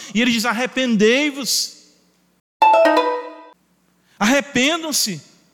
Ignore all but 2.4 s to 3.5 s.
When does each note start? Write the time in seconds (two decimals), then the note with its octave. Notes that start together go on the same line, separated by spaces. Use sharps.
2.62 A5
2.73 E5
2.85 D#4
2.97 B4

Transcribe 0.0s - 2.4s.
E ele diz: Arrependei-vos.